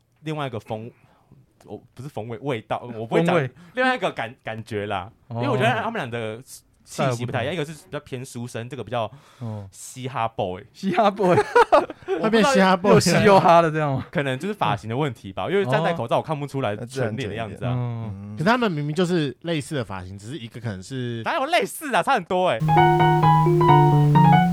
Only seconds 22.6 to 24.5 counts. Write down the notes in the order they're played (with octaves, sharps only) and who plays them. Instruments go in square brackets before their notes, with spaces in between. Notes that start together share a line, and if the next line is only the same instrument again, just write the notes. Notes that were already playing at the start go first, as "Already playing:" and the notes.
Already playing: [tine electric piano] D#3
[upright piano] G#5
[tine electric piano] F4 [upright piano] F#5 A#5
[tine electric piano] D#3 [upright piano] F#5 A#5
[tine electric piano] D#3 [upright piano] G#5 B5
[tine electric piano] F4
[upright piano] B5
[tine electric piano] D3 [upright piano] F#5 A#5
[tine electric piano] D3
[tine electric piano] F3 [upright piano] A#5
[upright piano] G#5
F#5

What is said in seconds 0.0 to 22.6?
另外一个风我不是风味味道，我不会讲另外一个感感觉啦，因为我觉得他们俩的。气息不太一样，一个是比较偏书生，这个比较 嘻哈 boy，嘻哈 boy，会变嘻哈 boy 又嘻又哈的这样，可能就是发型的问题吧，因为站戴口罩我看不出来全脸的样子啊。可是他们明明就是类似的发型，只是一个可能是哪有类似啊，差很多哎。